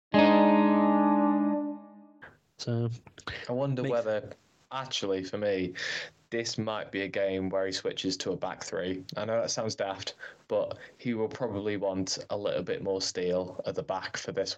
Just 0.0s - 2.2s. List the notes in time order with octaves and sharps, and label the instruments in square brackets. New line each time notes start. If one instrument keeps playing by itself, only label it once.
[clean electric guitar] G#3 D#4 [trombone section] D4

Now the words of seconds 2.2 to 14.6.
So I wonder make... whether actually for me this might be a game where he switches to a back three. I know that sounds daft, but he will probably want a little bit more steel at the back for this